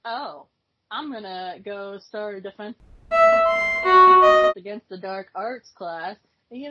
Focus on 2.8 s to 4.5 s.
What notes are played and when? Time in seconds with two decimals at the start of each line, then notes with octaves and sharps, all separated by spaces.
3.12 E5
3.46 C6
3.84 F#4
4.22 D#5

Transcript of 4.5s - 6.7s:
against the dark arts class. You